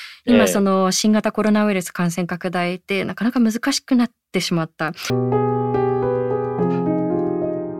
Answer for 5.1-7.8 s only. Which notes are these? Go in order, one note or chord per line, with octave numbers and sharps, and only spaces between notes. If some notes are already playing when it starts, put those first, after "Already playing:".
Already playing: B2 G4
G#4
G4
B4
G#4
C3 F3 G#4
D#4
F4
G4
D#5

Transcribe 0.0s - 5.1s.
今その新型コロナウイルス感染拡大でなかなか難しくなってしまった。